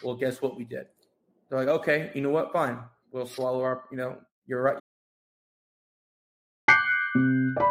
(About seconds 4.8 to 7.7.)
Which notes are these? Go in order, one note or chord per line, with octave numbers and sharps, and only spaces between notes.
D6 F#6 G6 C7 C#7
C3
D5 B5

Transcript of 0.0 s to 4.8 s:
Well, guess what we did? They're like, okay, you know what? Fine, we'll swallow our. You know, you're right.